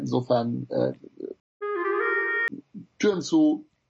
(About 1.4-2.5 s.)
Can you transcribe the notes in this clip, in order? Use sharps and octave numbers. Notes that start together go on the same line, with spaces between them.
G#4
F4
G4
G#4
A#4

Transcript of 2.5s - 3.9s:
Türen zu